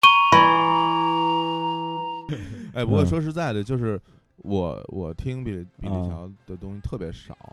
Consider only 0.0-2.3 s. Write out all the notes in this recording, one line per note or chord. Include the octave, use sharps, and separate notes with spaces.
A#5 C#6 D#7 G7
E3 B5